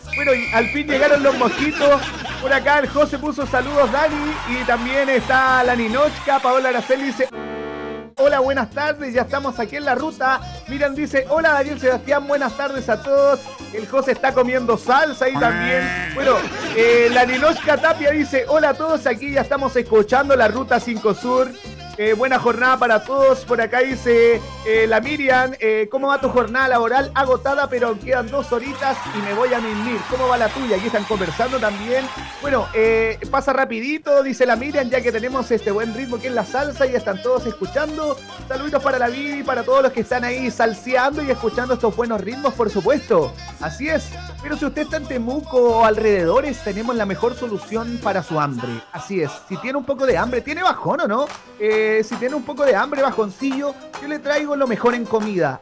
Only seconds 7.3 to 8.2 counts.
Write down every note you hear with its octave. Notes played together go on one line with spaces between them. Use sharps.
D2 A3 A#3 F#4 A#4